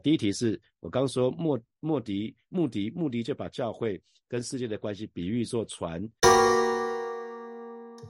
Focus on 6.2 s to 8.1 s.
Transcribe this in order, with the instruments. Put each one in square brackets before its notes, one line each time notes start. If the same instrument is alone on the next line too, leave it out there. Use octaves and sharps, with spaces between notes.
[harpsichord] A#3 F#4 G4 A#4 B4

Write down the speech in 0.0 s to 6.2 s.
第一题是我刚说莫莫迪穆迪穆迪就把教会跟世界的关系比喻作船